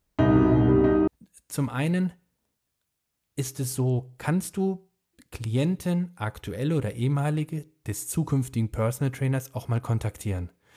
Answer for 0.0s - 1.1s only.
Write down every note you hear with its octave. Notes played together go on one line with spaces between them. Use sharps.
C2 D#4
B2
C2
G3
D#4